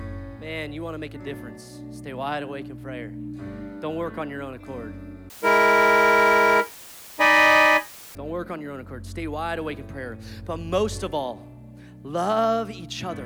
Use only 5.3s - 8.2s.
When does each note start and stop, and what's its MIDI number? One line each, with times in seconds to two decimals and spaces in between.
5.43 6.60 56
5.43 6.60 64
5.43 6.60 70
7.20 7.77 63
7.20 7.77 74
7.20 7.77 75
7.20 7.77 80
7.20 7.77 83